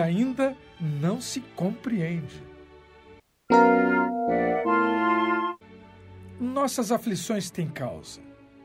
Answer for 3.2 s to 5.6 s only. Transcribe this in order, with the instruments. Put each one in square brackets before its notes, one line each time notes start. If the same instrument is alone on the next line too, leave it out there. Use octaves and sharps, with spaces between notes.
[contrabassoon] F#2 [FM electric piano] B3 A#4 F5 [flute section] F4 A#5 F6
[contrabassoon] A#1 [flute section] D5 E5 F#5
[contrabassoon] A2 [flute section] F4 A5 C6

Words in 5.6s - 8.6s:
Nossas aflições têm causa,